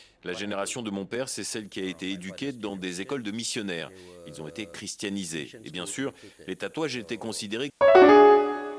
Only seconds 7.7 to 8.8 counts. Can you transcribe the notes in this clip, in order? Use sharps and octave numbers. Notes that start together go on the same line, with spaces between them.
C#5
E5
F#4
D4
G#4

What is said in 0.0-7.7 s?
La génération de mon père, c'est celle qui a été éduquée dans des écoles de missionnaires. Ils ont été christianisés. Et bien sûr, les tatouages étaient considérés